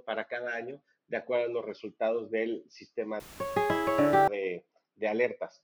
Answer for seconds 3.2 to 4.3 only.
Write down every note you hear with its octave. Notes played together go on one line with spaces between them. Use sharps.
C#5
G#4
E4
C#5
D3
G4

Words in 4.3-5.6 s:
de, alertas,